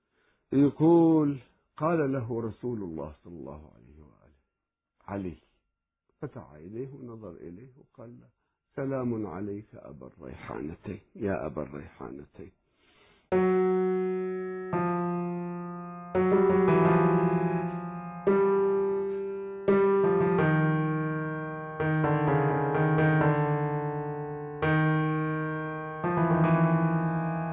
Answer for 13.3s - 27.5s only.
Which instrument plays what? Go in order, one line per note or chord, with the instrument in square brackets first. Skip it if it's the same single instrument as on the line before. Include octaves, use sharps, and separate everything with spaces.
[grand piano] F#3
F3
F#3
G3
F#3
E3
F3
G3
G3
F3
F3
D#3
D#3
D3
C#3
C#3
D#3
D#3
D3
D#3
F3
E3
D#3
E3